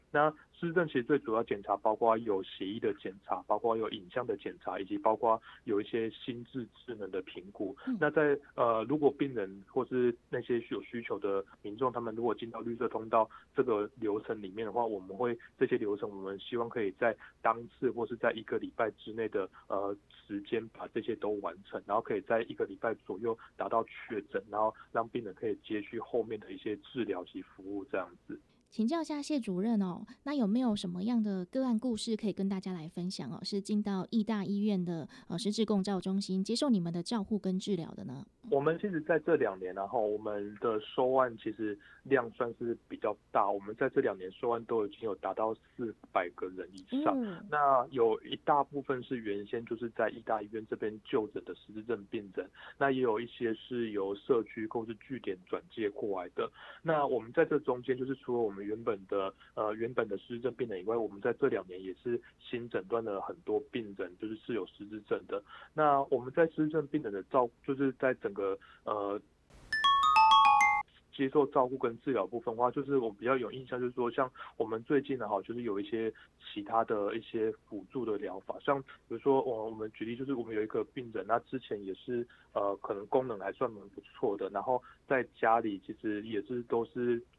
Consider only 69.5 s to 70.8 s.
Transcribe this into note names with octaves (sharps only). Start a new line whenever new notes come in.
A6
C#6
D#6
A5
C#6
G#5
C7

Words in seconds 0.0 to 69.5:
那失智症其实最主要检查包括有血液的检查，包括有影像的检查，以及包括有一些心智智能的评估。那在呃，如果病人或是那些有需求的民众，他们如果进到绿色通道这个流程里面的话，我们会这些流程，我们希望可以在当次或是在一个礼拜之内的呃时间把这些都完成，然后可以在一个礼拜左右达到确诊，然后让病人可以接续后面的一些治疗及服务这样子。请教一下谢主任哦，那有没有什么样的个案故事可以跟大家来分享哦？是进到义大医院的呃失智共照中心接受你们的照护跟治疗的呢？我们其实在这两年，然后我们的收案其实量算是比较大。我们在这两年收案都已经有达到四百个人以上。那有一大部分是原先就是在义大医院这边就诊的失智症病人，那也有一些是由社区或是据点转介过来的。那我们在这中间，就是除了我们原本的呃原本的失智症病人以外，我们在这两年也是新诊断了很多病人，就是是有失智症的。那我们在失智症病人的照，就是在整个呃